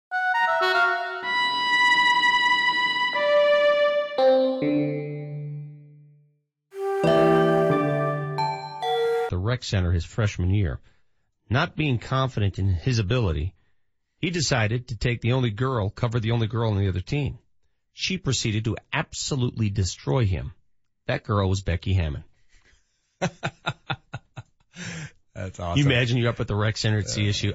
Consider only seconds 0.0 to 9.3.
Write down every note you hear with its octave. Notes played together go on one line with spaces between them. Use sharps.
F#5
A#5
E5
F#4
F5
B5
D5
C4
D3
G4
E3 A#3 D5 E5
D3 D6 A6
G5 A5
A#4 F#5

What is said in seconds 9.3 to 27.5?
the rec center his freshman year. Not being confident in his ability, he decided to take the only girl, cover the only girl on the other team. She proceeded to absolutely destroy him. That girl was Becky Hammon. That's awesome. You imagine you're up at the rec center at CSU.